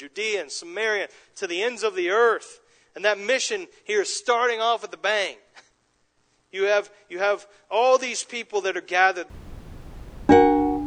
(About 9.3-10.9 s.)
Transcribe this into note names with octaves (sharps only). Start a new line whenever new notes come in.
D4 F#4 A#4 F#5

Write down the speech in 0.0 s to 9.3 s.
Judea and Samaria, to the ends of the earth. And that mission here is starting off with a bang. You have, you have all these people that are gathered